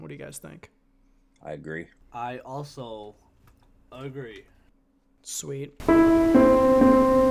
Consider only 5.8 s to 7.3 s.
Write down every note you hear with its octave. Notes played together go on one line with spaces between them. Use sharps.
E4
C4
C4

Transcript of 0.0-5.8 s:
What do you guys think? I agree. I also agree. Sweet.